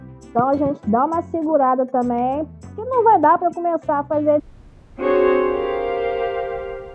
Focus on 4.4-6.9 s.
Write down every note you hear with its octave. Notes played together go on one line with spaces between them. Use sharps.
C4 D4 F#4 G#4 C5 C#5
G4 A#4 C5 F5